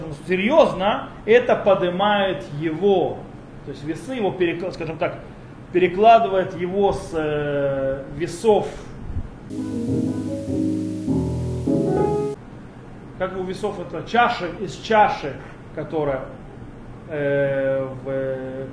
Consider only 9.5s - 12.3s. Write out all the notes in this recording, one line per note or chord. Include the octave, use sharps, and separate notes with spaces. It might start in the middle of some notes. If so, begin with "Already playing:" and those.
Already playing: G#1 G#2
B3
A#3
G#1 G#2 E3 A#3
B3
C#4
G#1 G#2 F#3 D#4
E1 E2 B2
D#2 C#3 E3 G#3 C#4
F#4
G#4